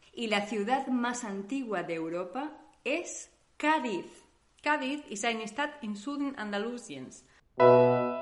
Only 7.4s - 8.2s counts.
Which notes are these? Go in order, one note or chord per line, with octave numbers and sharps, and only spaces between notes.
B2 B4 E5 B5